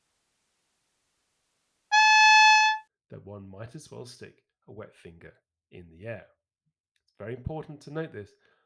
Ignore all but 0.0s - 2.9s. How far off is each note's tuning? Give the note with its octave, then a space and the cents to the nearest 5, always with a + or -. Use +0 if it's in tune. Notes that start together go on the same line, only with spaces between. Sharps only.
A5 -35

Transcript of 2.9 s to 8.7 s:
that one might as well stick a wet finger in the air. It's very important to note this.